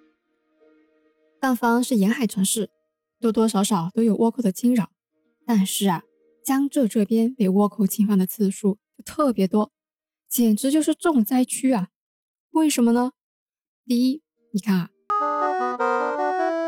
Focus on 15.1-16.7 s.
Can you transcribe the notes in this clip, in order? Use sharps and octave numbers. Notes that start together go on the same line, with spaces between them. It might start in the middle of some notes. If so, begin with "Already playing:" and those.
Already playing: G#4
D4
F#4
B3
B3 A#4 C5
D4
F#4
E4